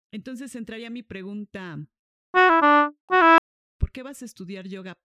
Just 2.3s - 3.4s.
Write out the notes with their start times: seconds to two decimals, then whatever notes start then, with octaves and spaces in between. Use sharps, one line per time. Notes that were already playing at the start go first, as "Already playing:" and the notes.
2.35 F#4
2.49 E4
2.62 D4
3.11 F#4
3.21 E4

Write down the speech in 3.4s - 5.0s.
¿por qué vas a estudiar yoga?